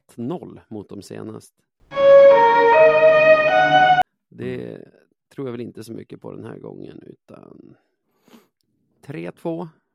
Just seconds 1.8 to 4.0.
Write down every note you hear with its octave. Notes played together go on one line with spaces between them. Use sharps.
C#5
A#4
D#5
D#5
F#5